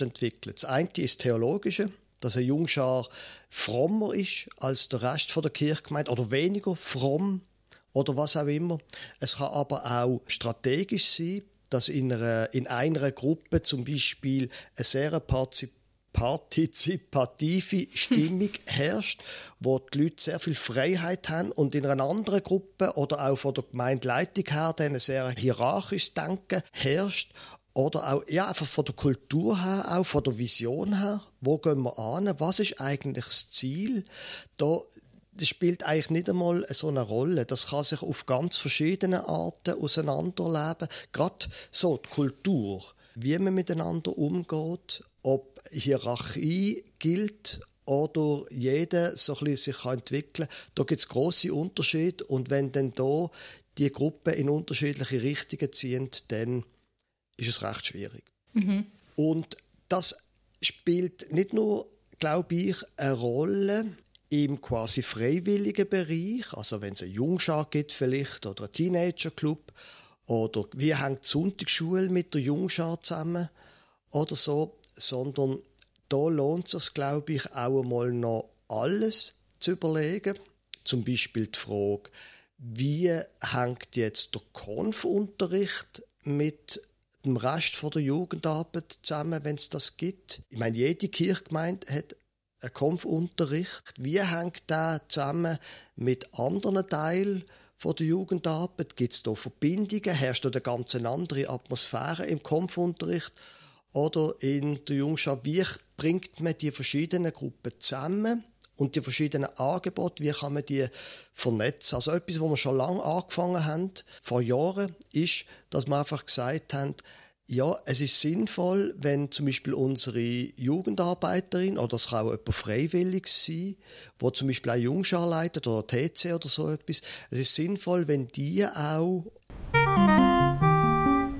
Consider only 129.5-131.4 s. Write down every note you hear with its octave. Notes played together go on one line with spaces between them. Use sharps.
C#3 A#4
G4
G3 F4
D#4
C4 F4
C#3
D#3 G4
A#3
C#4